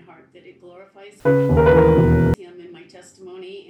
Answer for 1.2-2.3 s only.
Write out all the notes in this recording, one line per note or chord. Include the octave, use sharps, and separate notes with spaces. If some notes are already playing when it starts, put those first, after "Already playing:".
C#3 B4
D#2
A#4
B4
E3 A#4
E1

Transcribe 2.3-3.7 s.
him in my testimony